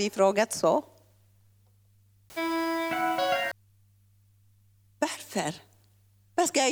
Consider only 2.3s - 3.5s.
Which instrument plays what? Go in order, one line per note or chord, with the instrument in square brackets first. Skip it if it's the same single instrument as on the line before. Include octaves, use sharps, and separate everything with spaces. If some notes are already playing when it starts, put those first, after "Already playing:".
[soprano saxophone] E4
[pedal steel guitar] E4 F#5
[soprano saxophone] C#5 [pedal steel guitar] F#5
[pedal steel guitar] F5 G5 A#5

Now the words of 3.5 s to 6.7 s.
Varför? Vad ska jag